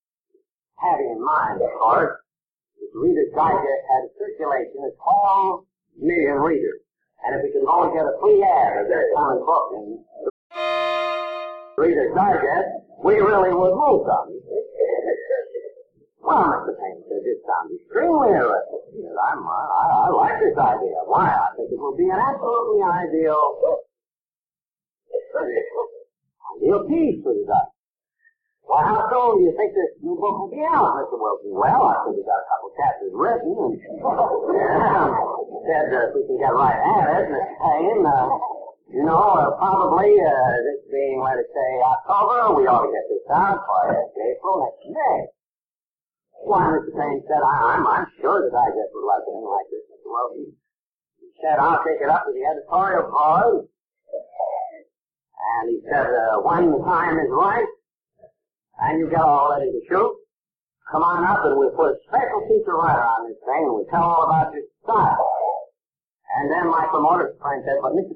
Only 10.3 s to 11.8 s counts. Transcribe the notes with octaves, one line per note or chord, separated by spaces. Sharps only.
F4 D#5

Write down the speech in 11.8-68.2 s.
Reader's Digest, we really would move some. Well, Mr. Payne this sounds extremely interesting. I'm, I, I like this idea. Why? I think it will be an absolutely ideal Ideal piece for the doctor. Well, how soon do you think this new book will be out, Mr. Wilson? Well, I think we got a couple chapters written, and yeah, said if we can get right at it, Mr. Payne, uh, you know, uh, probably uh, this being, let us say, October, we ought to get this out by April next May. Why, Mr. Payne said, I, I'm, I'm sure that I just would like a thing like this, Mr. Wilson. He said, I'll take it up with the editorial board. And he said, uh, when the time is right, and you get all ready to shoot, come on up and we'll put a special feature writer on this thing and we'll tell all about your style. And then my promoter friend said, but Mr.